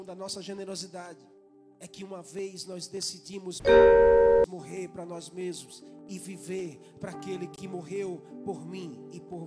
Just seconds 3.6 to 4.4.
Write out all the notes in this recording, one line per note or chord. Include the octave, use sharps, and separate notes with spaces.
A#3 G4 A#4 C#5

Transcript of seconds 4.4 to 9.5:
morrer para nós mesmos e viver para aquele que morreu por mim e por